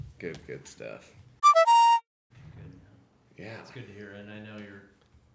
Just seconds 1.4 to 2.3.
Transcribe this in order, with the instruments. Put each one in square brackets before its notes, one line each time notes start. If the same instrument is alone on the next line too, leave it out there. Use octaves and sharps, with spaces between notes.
[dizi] D6
E5
A#5